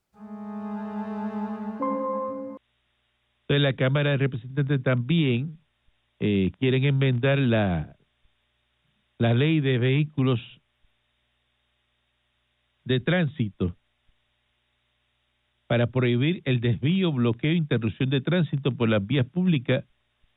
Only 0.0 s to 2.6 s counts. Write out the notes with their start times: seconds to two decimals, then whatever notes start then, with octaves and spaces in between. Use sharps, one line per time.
0.18 G#3 A3
1.80 C#4 C5 C6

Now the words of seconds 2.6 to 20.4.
Entonces la Cámara de Representantes también eh, quieren enmendar la, la ley de vehículos de tránsito para prohibir el desvío, bloqueo e interrupción de tránsito por las vías públicas